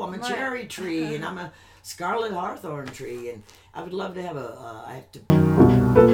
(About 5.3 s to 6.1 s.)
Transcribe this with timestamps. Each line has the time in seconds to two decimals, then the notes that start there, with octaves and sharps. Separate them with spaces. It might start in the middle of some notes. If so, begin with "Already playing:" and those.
Already playing: F#2 D#3
5.57 C2 B2
5.96 A#2 A4 B4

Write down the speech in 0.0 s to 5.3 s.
I'm a Right. cherry tree, and I'm a scarlet hawthorn tree, and I would love to have a. Uh, I have to.